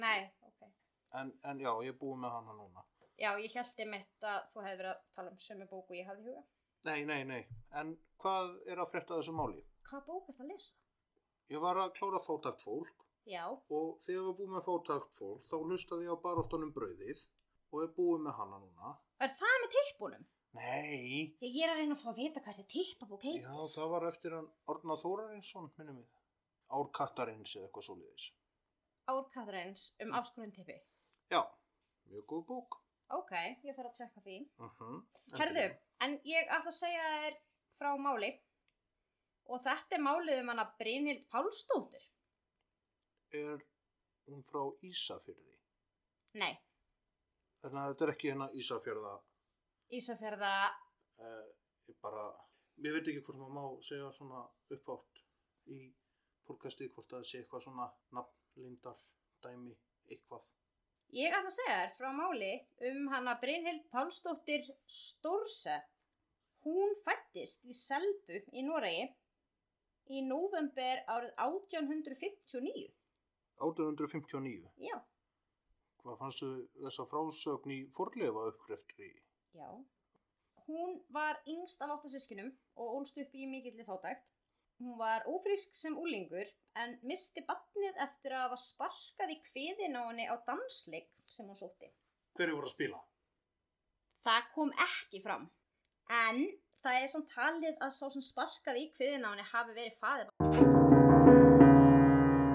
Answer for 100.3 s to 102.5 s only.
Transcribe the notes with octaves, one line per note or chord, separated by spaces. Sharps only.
D#2
C#3 B3
D#2
C#3 B3
D#2
C#3 B3
D#2
C#3 B3